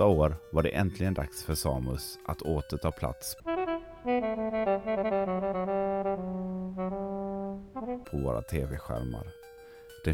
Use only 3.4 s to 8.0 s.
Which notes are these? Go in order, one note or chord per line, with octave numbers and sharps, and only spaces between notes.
E4
F#4
E4
B3
A3
A3
A3
G3
A3
G3
A3
G3
F#3
G3
F#3
G3
G3
F#3
F#3
G3
C4
A3
B3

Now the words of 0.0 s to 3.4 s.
år var det äntligen dags för Samus att åter ta plats